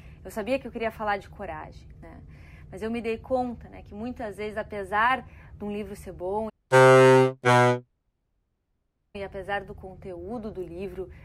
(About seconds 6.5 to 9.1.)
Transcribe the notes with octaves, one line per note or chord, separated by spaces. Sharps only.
C3
B2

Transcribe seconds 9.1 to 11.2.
e apesar do conteúdo do livro